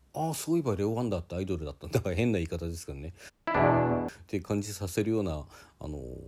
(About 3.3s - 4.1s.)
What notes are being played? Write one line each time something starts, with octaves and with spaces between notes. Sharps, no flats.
E4
E2 B2 D4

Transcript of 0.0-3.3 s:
ああそういえばレオ・ワンダーってアイドルだったんだから変な言い方ですけどねっ